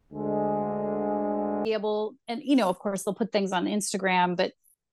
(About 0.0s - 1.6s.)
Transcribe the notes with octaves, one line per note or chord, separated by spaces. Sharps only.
D2 D3 G#3